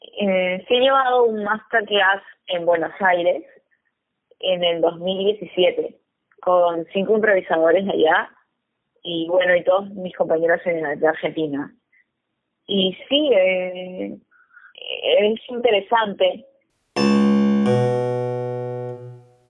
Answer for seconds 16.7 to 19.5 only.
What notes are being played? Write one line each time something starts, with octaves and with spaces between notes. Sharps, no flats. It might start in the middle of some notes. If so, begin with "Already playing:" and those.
C#2 A5
B2